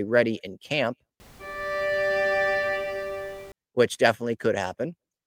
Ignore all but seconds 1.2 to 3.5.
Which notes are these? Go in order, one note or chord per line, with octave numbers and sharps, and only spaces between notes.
G4 D5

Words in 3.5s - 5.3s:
which definitely could happen.